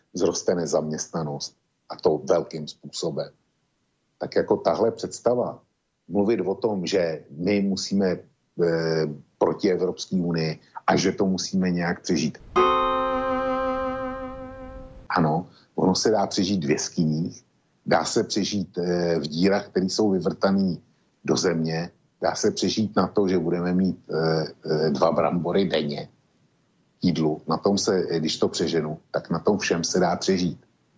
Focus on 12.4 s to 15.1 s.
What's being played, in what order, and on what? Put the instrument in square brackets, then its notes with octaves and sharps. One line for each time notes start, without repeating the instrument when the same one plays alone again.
[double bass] C4 [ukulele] F#4 A4 [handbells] C6 D#6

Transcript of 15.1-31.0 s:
Ano, ono se dá přežít v jeskyních, dá se přežít e, v dírách, které jsou vyvrtané do země, dá se přežít na to, že budeme mít e, dva brambory denně jídlu. Na tom se, když to přeženu, tak na tom všem se dá přežít.